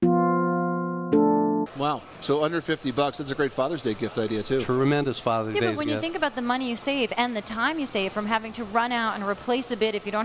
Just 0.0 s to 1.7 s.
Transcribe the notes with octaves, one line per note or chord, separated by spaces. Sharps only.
F3 B3 F4
A3 D4 A4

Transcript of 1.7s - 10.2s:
Wow. So under 50 bucks, that's a great Father's Day gift idea too. Tremendous Father's Yeah, Day but when you think about the money you save and the time you save from having to run out and replace a bit if you don't